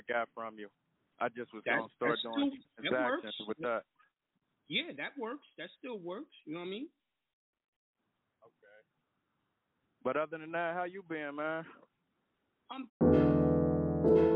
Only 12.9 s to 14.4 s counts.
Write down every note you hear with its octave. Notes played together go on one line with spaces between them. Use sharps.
E2 D3 G#3 B3
F3 A3 E4 B4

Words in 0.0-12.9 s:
got from you. I just was That's- gonna start doing still- that transactions works. with that. Yeah, that works. That still works. You know what I mean? Okay. But other than that, how you been, man? I'm